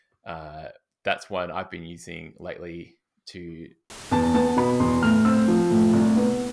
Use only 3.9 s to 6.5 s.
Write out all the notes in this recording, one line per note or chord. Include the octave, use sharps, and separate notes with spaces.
E2 A5
B3 A5
B2 B5
E2 C6
A2 F6
C4 E6
F3
A2
C2
B3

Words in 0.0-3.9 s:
Uh, that's one I've been using lately to